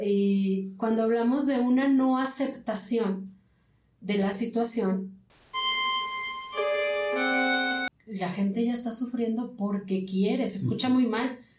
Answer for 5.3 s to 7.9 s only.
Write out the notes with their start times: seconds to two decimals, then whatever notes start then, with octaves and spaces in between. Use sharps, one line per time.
5.54 C6
6.53 G#4 D5
7.14 C4 F#5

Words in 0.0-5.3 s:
Y cuando hablamos de una no aceptación de la situación,